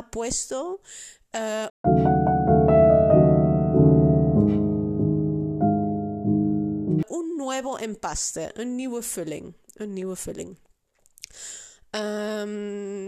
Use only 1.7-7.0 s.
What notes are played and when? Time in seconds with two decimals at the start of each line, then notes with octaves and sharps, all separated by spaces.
1.84 D#2 C#3 F#3 A3 F5
2.06 F#5
2.27 F#5
2.47 D#2 C#3 F#3 A3 F5
2.68 E5
2.90 D#5
3.10 D#2 C#3 F#3 A3 D#5
3.73 D#2 C#3 F#3 A3
4.35 G#2 D#3 G#3
4.99 G#2 D#3 G#3
5.61 G#2 D#3 G#3 F5
6.24 G#2 D#3 G#3
6.87 D#3 F#3